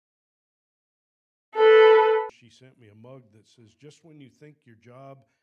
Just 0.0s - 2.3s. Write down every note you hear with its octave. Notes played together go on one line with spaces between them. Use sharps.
A4 B4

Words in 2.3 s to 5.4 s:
She sent me a mug that says, Just when you think your job